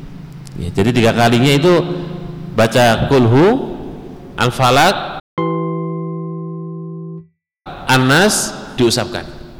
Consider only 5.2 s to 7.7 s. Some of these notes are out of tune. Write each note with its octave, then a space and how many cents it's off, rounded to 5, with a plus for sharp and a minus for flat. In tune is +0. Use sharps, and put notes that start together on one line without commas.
E3 +0 G4 -40 C6 +0